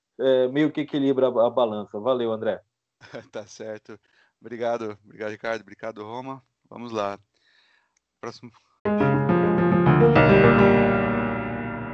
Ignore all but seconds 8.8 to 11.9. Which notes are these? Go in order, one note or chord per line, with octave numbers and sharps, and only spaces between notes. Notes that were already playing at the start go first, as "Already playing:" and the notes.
G#3
C#3
C#3
F3
G#3
F3
F3
D2
A#3
B1
G3
A#2
G3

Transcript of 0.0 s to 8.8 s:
é, meio que equilibra a, a balança. Valeu, André. tá certo. Obrigado, obrigado, Ricardo. Obrigado, Roma. Vamos lá. Próximo,